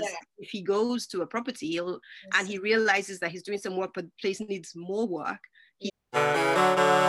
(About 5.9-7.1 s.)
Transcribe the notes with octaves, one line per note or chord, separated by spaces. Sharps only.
B2 D3
C#3 E3
D3 F#3
D3 F#3